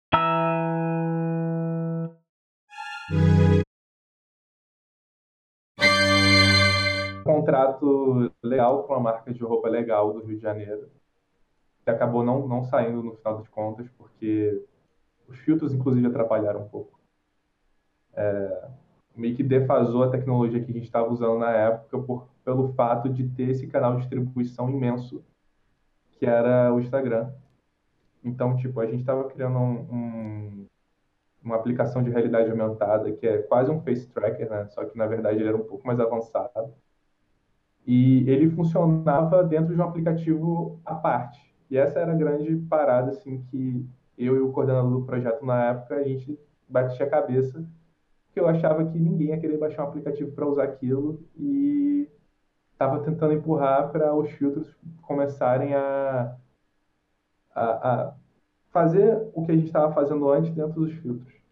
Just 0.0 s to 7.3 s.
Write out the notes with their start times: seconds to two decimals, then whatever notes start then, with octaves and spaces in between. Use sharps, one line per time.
0.13 E3 E5 A#5 E6
2.67 G#5 A5 F6
3.08 F#2 D#3 G#4 B4 G#5
5.79 G2 D5 D6 G6 C7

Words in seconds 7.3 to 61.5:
contrato legal com uma marca de roupa legal do Rio de Janeiro que acabou não, não saindo no final das contas, porque os filtros, inclusive, atrapalharam um pouco. É, meio que defasou a tecnologia que a gente estava usando na época por, pelo fato de ter esse canal de distribuição imenso, que era o Instagram. Então, tipo, a gente estava criando um, um, uma aplicação de realidade aumentada, que é quase um face tracker, né? Só que, na verdade, ele era um pouco mais avançado. E ele funcionava dentro de um aplicativo à parte. E essa era a grande parada, assim, que eu e o coordenador do projeto na época, a gente batia a cabeça, porque eu achava que ninguém ia querer baixar um aplicativo para usar aquilo e estava tentando empurrar para os filtros começarem a, a, a fazer o que a gente estava fazendo antes dentro dos filtros.